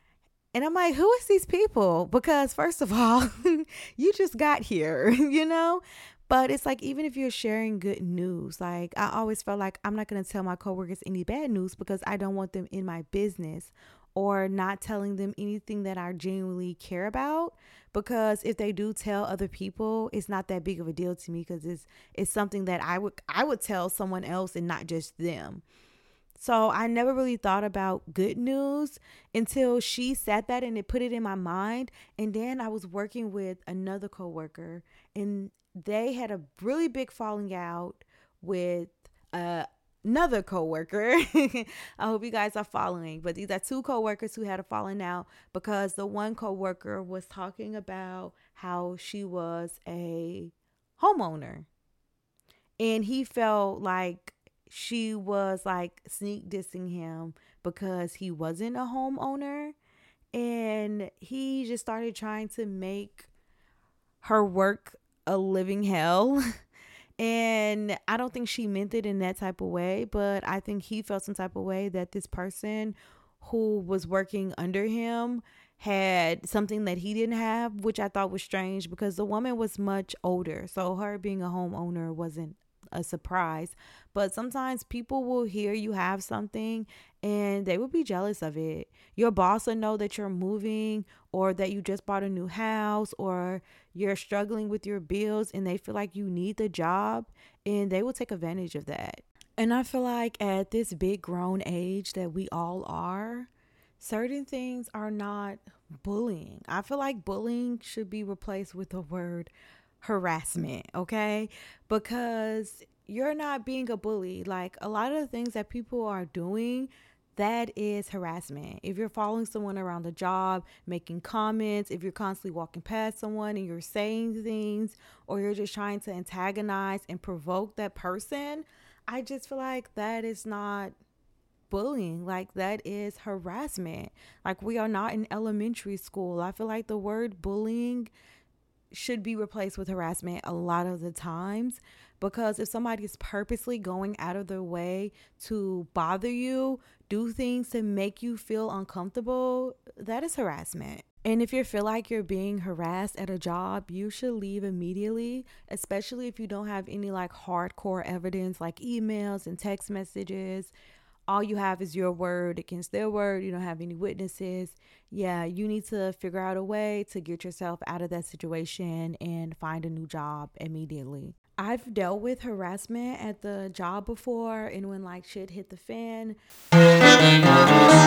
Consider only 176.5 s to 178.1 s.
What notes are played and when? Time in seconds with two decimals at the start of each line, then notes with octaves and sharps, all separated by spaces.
176.72 E3
177.01 B3 D4 B4
177.19 D#3
177.43 C3 F3
177.67 G#2 D3
177.88 D#2 D#4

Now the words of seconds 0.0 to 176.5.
and I'm like, who is these people? Because first of all, you just got here, you know? But it's like even if you're sharing good news, like I always felt like I'm not gonna tell my coworkers any bad news because I don't want them in my business or not telling them anything that I genuinely care about because if they do tell other people it's not that big of a deal to me because it's it's something that I would I would tell someone else and not just them. So I never really thought about good news until she said that and it put it in my mind and then I was working with another coworker and they had a really big falling out with uh another coworker. I hope you guys are following. But these are two coworkers who had a falling out because the one coworker was talking about how she was a homeowner. And he felt like she was like sneak dissing him because he wasn't a homeowner. And he just started trying to make her work a living hell. And I don't think she meant it in that type of way, but I think he felt some type of way that this person who was working under him had something that he didn't have, which I thought was strange because the woman was much older. So her being a homeowner wasn't a surprise. But sometimes people will hear you have something and they will be jealous of it. Your boss will know that you're moving or that you just bought a new house or you're struggling with your bills and they feel like you need the job and they will take advantage of that. And I feel like at this big grown age that we all are, certain things are not bullying. I feel like bullying should be replaced with the word harassment, okay? Because you're not being a bully. Like a lot of the things that people are doing, that is harassment. If you're following someone around the job, making comments, if you're constantly walking past someone and you're saying things, or you're just trying to antagonize and provoke that person, I just feel like that is not bullying. Like that is harassment. Like we are not in elementary school. I feel like the word bullying should be replaced with harassment a lot of the times because if somebody is purposely going out of their way to bother you, do things to make you feel uncomfortable, that is harassment. And if you feel like you're being harassed at a job, you should leave immediately, especially if you don't have any like hardcore evidence like emails and text messages all you have is your word against their word. You don't have any witnesses. Yeah, you need to figure out a way to get yourself out of that situation and find a new job immediately. I've dealt with harassment at the job before, and when like shit hit the fan,